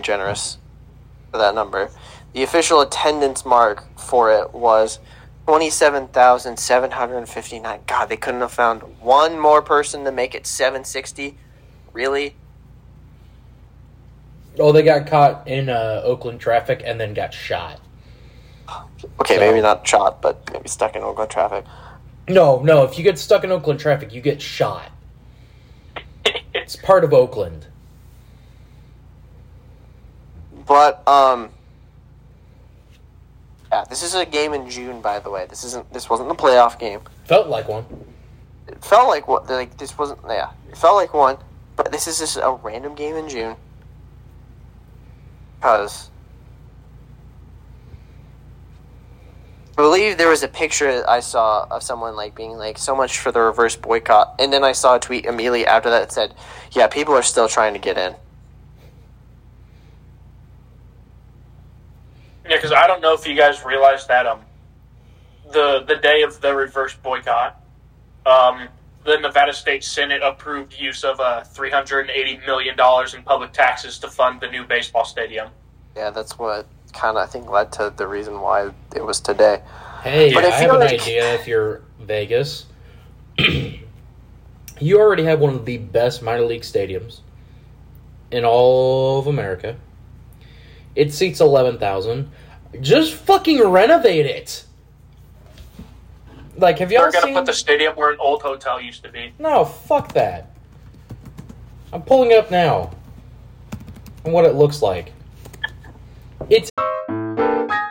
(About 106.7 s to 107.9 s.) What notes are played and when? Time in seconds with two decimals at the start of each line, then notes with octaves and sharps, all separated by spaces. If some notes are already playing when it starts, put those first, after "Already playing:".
106.78 C5 D#5 C#6 E6
107.08 A2
107.37 A#3 D4 G4 A4 B4
107.69 G#5 D#6 G#6 A#6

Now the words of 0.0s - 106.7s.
generous for that number, the official attendance mark for it was twenty seven thousand seven hundred fifty nine. God, they couldn't have found one more person to make it seven sixty. Really? Oh, they got caught in uh, Oakland traffic and then got shot. Okay, So- maybe not shot, but maybe stuck in Oakland traffic. No, no. If you get stuck in Oakland traffic, you get shot. It's part of Oakland. But um, yeah, this is a game in June, by the way. This isn't. This wasn't the playoff game. Felt like one. It felt like what? Like this wasn't. Yeah, it felt like one. But this is just a random game in June. because I believe there was a picture I saw of someone like being like so much for the reverse boycott, and then I saw a tweet immediately after that that said, "Yeah, people are still trying to get in." Yeah, because I don't know if you guys realized that um, the the day of the reverse boycott, um, the Nevada State Senate approved use of uh, three hundred and eighty million dollars in public taxes to fund the new baseball stadium. Yeah, that's what kind of I think led to the reason why it was today. Hey, But I if have you're an like- idea if you're Vegas. you already have one of the best minor league stadiums in all of America. It seats 11,000. Just fucking renovate it. Like, have y'all They're gonna seen... put the stadium where an old hotel used to be. No, fuck that. I'm pulling it up now. And what it looks like. It's